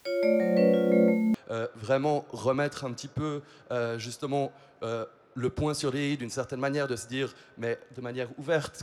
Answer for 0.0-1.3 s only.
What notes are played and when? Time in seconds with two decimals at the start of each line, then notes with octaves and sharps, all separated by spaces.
0.05 F4 C#5
0.23 A3 D5
0.40 F#3 C5
0.57 C#4 B4
0.74 F4
0.92 A3
1.08 A3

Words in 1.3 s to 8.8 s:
euh, vraiment remettre un petit peu euh, justement le point sur les i d'une certaine manière, de se dire, mais de manière ouverte